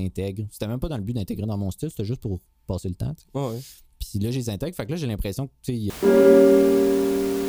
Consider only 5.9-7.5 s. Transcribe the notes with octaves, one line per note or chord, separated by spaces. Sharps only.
G3 A#3 C#4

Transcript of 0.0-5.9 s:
intègre c'était même pas dans le but d'intégrer dans mon style c'était juste pour passer le temps tu sais. Ouais, puis là je les intègre fait que là j'ai l'impression que tu sais il y